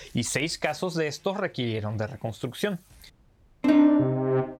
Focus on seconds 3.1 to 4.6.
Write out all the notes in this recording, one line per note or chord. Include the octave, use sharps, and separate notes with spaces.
C4 D4 D#4
C3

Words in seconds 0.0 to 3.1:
y 6 casos de estos requirieron de reconstrucción.